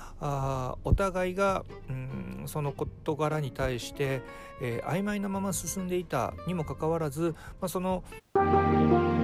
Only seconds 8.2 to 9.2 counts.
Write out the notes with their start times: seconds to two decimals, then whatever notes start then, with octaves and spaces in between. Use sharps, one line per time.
8.35 F2 D#3 A#3 G4
8.53 G4
8.73 G4
8.91 F4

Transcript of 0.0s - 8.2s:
あお互いが、うん、その事柄に対して、えー、曖昧なまま進んでいたにもかかわらず、まあ、その、